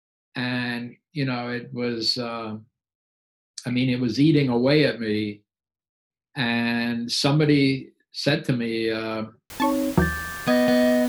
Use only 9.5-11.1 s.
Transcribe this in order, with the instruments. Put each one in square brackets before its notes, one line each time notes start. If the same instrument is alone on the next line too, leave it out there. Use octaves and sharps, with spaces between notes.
[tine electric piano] C4 D#4 C#5 [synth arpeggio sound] A5 C#6
[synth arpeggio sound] D#2 E3 F#3 [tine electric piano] D6 G6 A6
[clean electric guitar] B3 [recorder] D#5 [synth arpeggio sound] D#6 G#6
[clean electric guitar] B3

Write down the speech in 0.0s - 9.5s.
and you know it was, uh, I mean, it was eating away at me. And somebody said to me, uh,